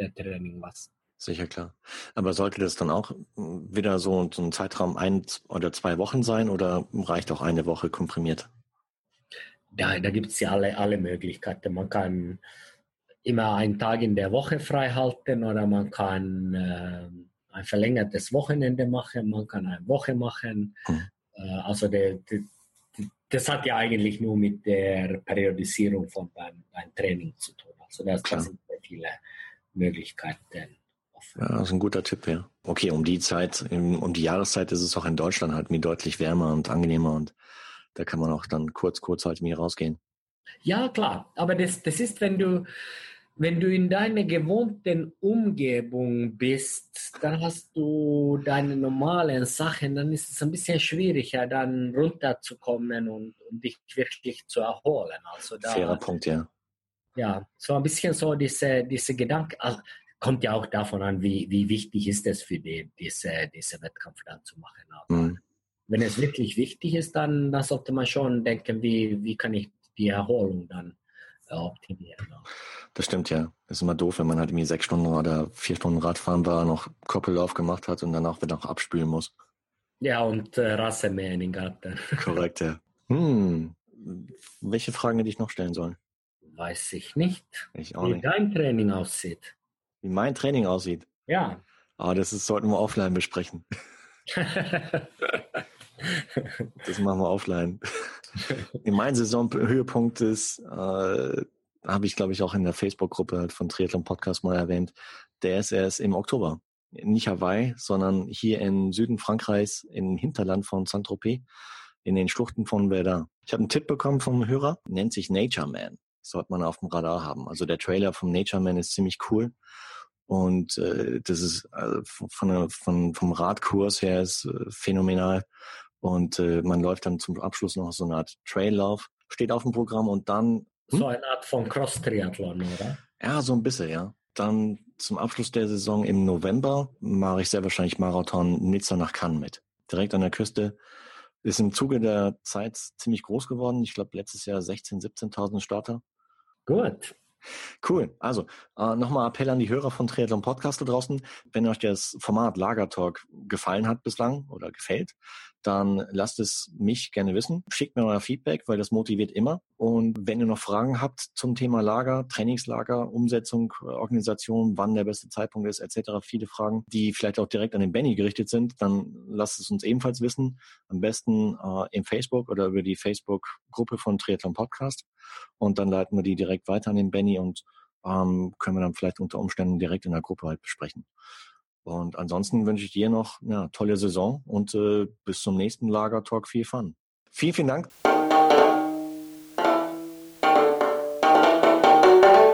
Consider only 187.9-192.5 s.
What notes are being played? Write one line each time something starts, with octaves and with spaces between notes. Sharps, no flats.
D#3
D#3
D3
D#3
F3
E3
D#3
D3
D3
D#3
F3
E3
E3
D#3
F#3
G3
A3